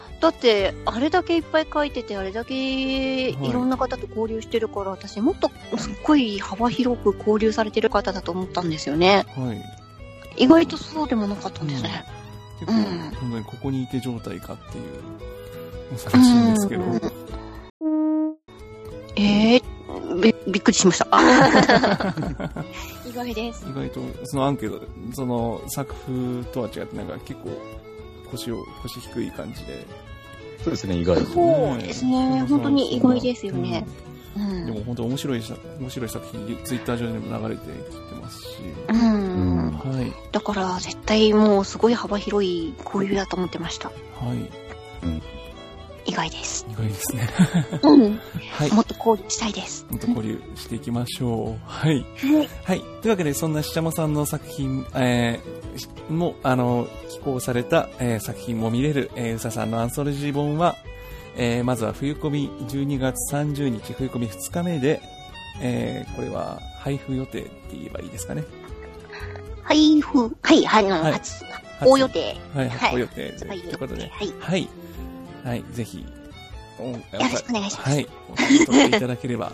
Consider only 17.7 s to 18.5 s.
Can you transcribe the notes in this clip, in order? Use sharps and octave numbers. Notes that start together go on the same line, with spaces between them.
D#4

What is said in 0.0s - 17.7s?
だって、あれだけいっぱい書いてて、あれだけいろんな方と交流してるから、私もっとすっごい幅広く交流されてる方だと思ったんですよね。はい。意外とそうでもなかったんですね。結構、うん本当にここにいて状態かっていう、恐ろしいんですけど。うん